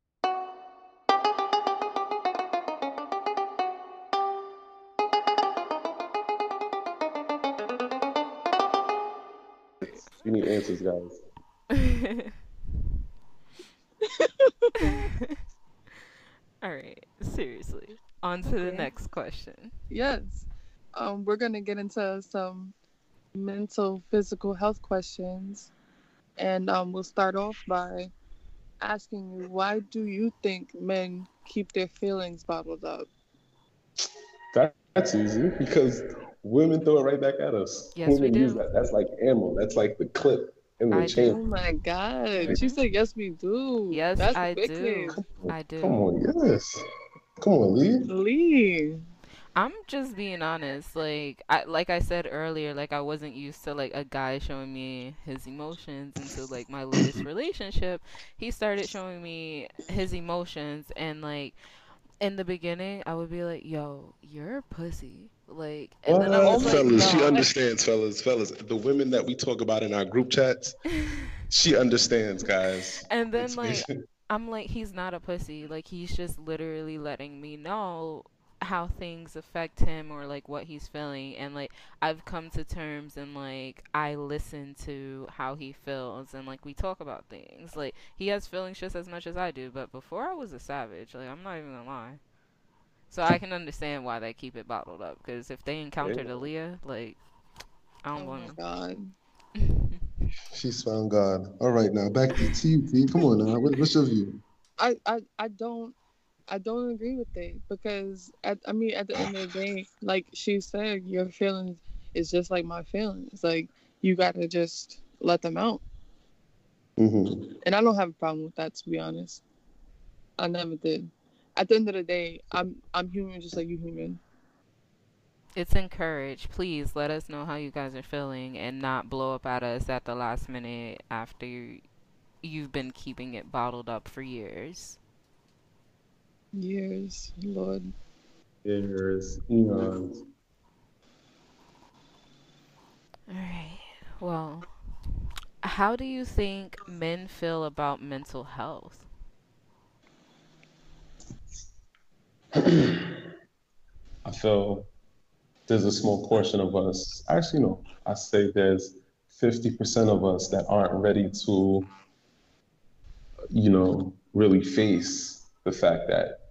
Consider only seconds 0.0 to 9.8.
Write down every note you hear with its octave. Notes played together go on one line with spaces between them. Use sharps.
F#4
G4
G#4
G4
G#4
G4
G#4
G4
G#4
F#4
F4
F#4
F4
D#4
C#4
D4
G4
G#4
G4
F#4
G4
G#4
G#4
G#4
G#4
G4
F4
D#4
E4
F4
G#4
G#4
G#4
G4
G#4
G4
F4
D#4
D4
D4
C#4
G#3
B3
B3
C4
C#4
D4
F4
F#4
G4
G4
G#4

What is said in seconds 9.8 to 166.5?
answers. We need answers, guys. All right. Seriously. On to the next question. Yes. Um, we're gonna get into some mental, physical health questions, and um, we'll start off by asking you, why do you think men keep their feelings bottled up? That, that's easy because women throw it right back at us. Yes, we women do. use that. That's like ammo. That's like the clip in the I do. Oh my God! She said, "Yes, we do." Yes, That's I wicked. do. I do. Come on, yes. Come on, Lee. Lee. I'm just being honest. Like I like I said earlier, like I wasn't used to like a guy showing me his emotions until like my latest relationship. He started showing me his emotions and like in the beginning I would be like, "Yo, you're a pussy." Like and then I What? was oh, like, fellas, she understands, fellas, fellas. The women that we talk about in our group chats, she understands, guys. And then It's like I'm like, he's not a pussy. Like he's just literally letting me know how things affect him or like what he's feeling and like I've come to terms and like I listen to how he feels and like we talk about things. Like he has feelings just as much as I do, but before I was a savage. Like I'm not even gonna lie. So I can understand why they keep it bottled up because if they encountered Yeah. Aaliyah, like I don't Oh my blame God. them. She's found God. All right, now back to to you, T. Come on now. What, what's your view? I, I, I don't I don't agree with it because at, I mean at the end of the day, like she said, your feelings is just like my feelings. Like you gotta just let them out. Mm-hmm. And I don't have a problem with that to be honest. I never did. At the end of the day, I'm I'm human just like you human. It's encouraged. Please let us know how you guys are feeling and not blow up at us at the last minute after you, you've been keeping it bottled up for years. Years, Lord. Years, eons. Alright. Well, how do you think men feel about mental health? I feel there's a small portion of us. Actually, no. I say there's 50% of us that aren't ready to, you know, really face the fact that